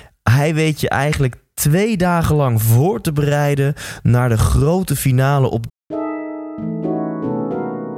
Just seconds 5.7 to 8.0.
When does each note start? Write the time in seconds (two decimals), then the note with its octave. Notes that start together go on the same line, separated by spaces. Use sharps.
5.90 D#4 G#4 A4 D#5 E5
6.58 E3 A3
6.82 C#4 D#4 E4 F#4 G4 C#5
7.22 C3 A3 B3 C#4 G#4 A4
7.51 G#3 C#4 F#4 A#4 B4 F5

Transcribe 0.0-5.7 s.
hij weet je eigenlijk twee dagen lang voor te bereiden naar de grote finale op